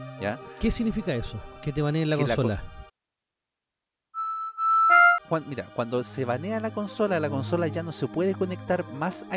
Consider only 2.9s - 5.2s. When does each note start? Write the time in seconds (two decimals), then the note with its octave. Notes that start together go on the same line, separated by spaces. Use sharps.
4.15 E6
4.57 E6
4.91 F5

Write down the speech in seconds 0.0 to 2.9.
¿ya? ¿Qué significa eso? Que te baneen la Que la consola.